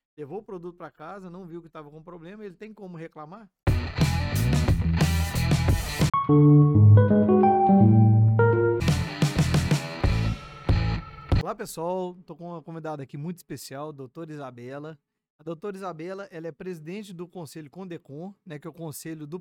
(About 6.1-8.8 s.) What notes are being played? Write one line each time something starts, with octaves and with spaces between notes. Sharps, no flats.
C#6
D3
G#2
B4
G#3
F#4
G5
G3
A2
A#4
F4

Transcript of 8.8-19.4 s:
Olá pessoal, tô com uma convidada aqui muito especial, doutora Isabela. A doutora Isabela, ela é presidente do Conselho Condecon, né, que é o conselho do